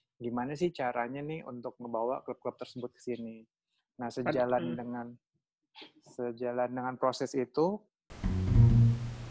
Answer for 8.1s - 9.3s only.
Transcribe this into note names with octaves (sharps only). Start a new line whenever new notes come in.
F#2
C3
A#2
A#2